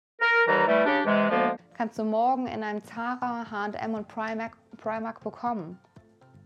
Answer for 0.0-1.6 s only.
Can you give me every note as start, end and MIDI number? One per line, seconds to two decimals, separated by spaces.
0.21 0.43 70
0.48 0.62 39
0.48 0.62 52
0.48 0.62 55
0.48 0.62 82
0.68 0.85 52
0.68 0.85 55
0.68 0.85 57
0.86 1.01 49
0.86 1.01 62
0.86 1.01 67
1.06 1.29 48
1.06 1.29 52
1.06 1.29 56
1.30 1.50 38
1.30 1.50 53
1.30 1.50 56
1.30 1.50 58
1.30 1.50 59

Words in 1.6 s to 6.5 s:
kannst du morgen in einem Zara, H&M und Primark, Primark bekommen.